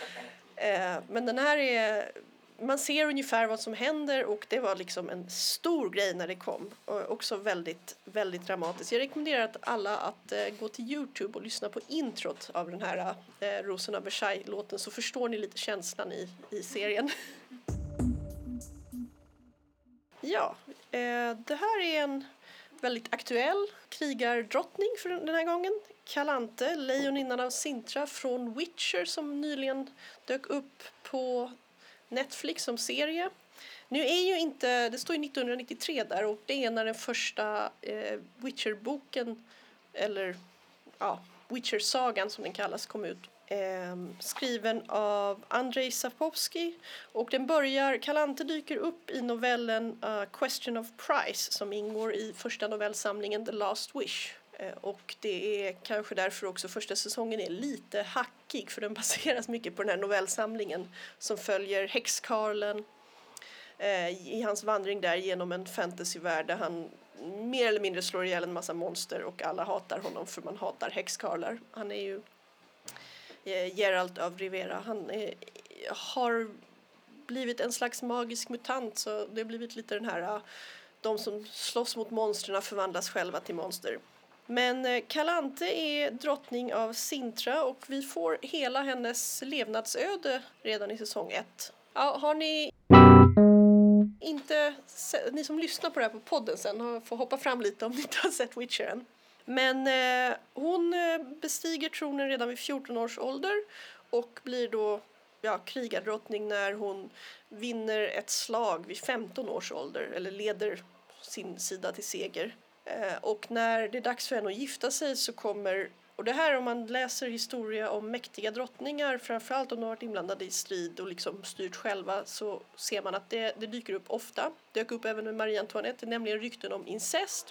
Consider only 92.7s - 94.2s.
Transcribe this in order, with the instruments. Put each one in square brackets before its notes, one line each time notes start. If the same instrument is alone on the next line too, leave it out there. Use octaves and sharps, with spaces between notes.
[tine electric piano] F#2 B2 B3 G4 B5 E6
G#3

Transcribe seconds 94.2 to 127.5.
inte, ni som lyssnar på det här på podden sen får hoppa fram lite om ni inte har sett Witcher än. Men eh, hon eh, bestiger tronen redan vid 14 års ålder och blir då ja, krigardrottning när hon vinner ett slag vid 15 års ålder eller leder sin sida till seger. Eh, och när det är dags för henne att gifta sig så kommer Och det här om man läser historia om mäktiga drottningar, framförallt om de har varit inblandade i strid och liksom styrt själva, så ser man att det, det dyker upp ofta. Det dök upp även med Marie Antoinette, nämligen rykten om incest,